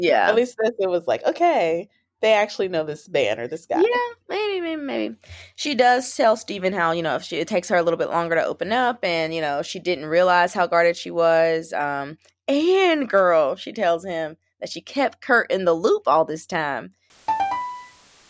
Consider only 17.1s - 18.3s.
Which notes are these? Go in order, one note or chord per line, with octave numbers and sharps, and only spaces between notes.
A5
G5
B5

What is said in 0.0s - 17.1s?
Yeah. at least this it was like okay they actually know this band or this guy Yeah, maybe, maybe, maybe. She does tell Steven how, you know, if she it takes her a little bit longer to open up and, you know, she didn't realize how guarded she was. Um and girl, she tells him that she kept Kurt in the loop all this time.